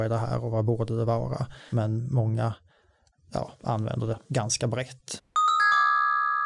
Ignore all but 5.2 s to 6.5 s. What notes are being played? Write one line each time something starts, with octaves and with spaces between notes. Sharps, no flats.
D#6
E6
G#6
D6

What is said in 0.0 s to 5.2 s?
vad är det här och vad borde det vara. Men många ja, använder det ganska brett.